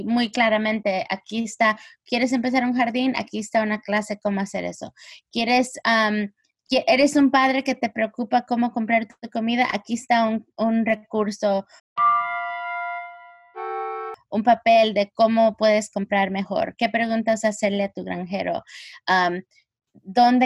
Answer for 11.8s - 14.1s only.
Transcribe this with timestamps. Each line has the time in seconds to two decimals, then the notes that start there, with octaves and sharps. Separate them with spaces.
11.98 F5 B5 D6
13.56 F#4 A4 G5